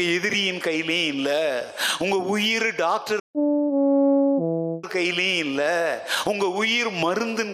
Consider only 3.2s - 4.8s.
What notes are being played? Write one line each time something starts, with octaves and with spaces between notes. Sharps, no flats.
D4
C#4
E3